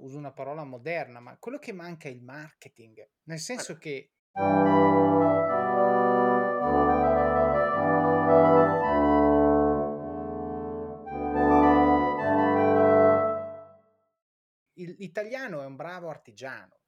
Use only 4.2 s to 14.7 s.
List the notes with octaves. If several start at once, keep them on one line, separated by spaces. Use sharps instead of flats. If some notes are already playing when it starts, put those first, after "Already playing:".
G2 E3 G3 G5
B5
E5
B2 G3 B3 D5
D5
D2 D3 B3 D5
G5
E5
D5
E5
D5
G2 E3 G3 B3 D5
D5
E5
B5
A5
D2 D3 A3 B5
B5
E2 D3 A3
D2 D3 B3 G5
A5
D6
B5
G2 D3 A3 A5
B5
G5
E5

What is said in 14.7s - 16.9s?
il, l'italiano è un bravo artigiano,